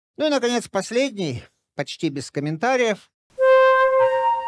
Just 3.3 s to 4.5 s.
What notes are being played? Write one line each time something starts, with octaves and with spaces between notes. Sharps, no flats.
C5
A#5